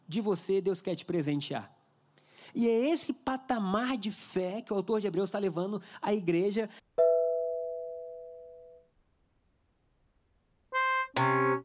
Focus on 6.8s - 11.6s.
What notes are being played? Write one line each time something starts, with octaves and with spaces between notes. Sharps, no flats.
B4 E5
C5
C3 C#4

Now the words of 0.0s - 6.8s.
de você, Deus quer te presentear. E é esse patamar de fé que o autor de Hebreus está levando a igreja